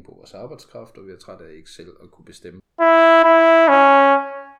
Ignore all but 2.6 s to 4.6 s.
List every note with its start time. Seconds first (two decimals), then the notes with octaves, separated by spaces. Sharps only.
2.80 E4
3.24 E4
3.69 C#4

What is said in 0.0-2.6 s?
på vores arbejdskraft, og vi var trætte af ikke selv at kunne bestemme,